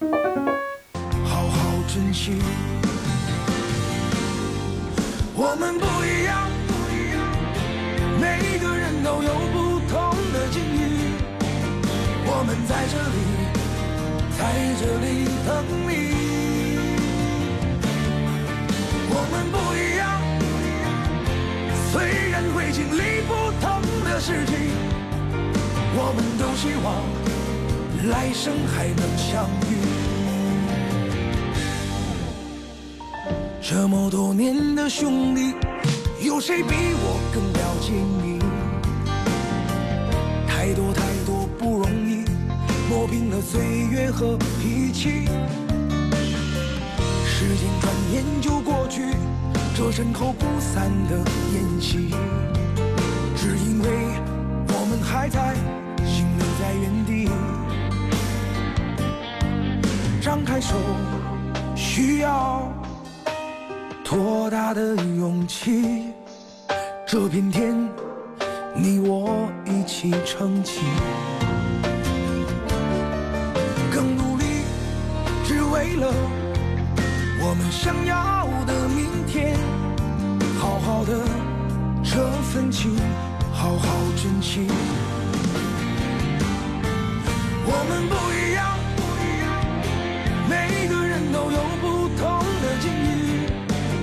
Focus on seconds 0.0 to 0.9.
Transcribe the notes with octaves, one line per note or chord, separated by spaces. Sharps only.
D#4
D5
F#4
C#4
C#5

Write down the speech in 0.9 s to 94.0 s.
好好珍惜。我们不一样，每个人都有不同的境遇。我们在这里，在这里等你。我们不一样，虽然会经历不同的事情，我们都希望来生还能相遇。这么多年的兄弟，有谁比我更磨平了岁月和脾气，时间转眼就过去，这身后不散的宴席，只因为我们还在，心留在原地。张开手，需要多大的勇气？这片天，你我一起撑起。想要的明天，好好的这份情，好好珍惜。我们不一样，不一样每个人都有不同的境遇。